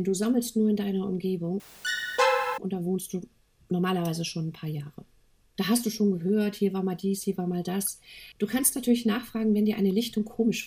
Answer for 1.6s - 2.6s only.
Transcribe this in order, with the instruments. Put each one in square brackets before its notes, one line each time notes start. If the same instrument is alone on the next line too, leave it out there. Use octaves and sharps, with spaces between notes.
[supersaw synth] F#6 A6 A#6
B4 C5 G#5 A5 C6 E6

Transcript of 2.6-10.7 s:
und da wohnst du normalerweise schon ein paar Jahre. Da hast du schon gehört, hier war mal dies, hier war mal das. Du kannst natürlich nachfragen, wenn dir eine Lichtung komisch